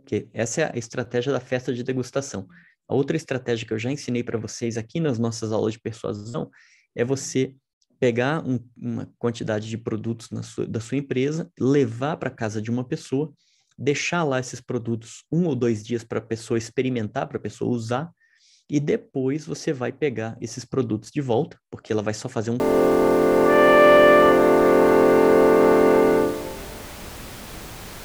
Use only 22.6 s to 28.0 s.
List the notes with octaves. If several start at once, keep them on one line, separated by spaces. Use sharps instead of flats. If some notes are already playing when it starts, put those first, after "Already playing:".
Already playing: C3 F3 A3 D4
D5